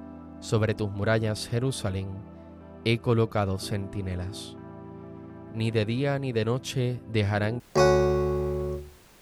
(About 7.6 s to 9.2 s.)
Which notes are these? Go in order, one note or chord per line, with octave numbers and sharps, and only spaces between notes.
D2 C#4 F#5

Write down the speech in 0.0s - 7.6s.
Sobre tus murallas, Jerusalén, he colocado centinelas. Ni de día ni de noche dejarán